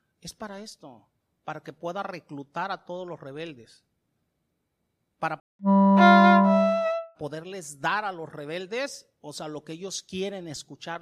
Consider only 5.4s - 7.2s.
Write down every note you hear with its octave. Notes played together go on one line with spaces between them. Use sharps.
G3
F4
E5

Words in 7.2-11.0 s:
poderles dar a los rebeldes, o sea, lo que ellos quieren escuchar,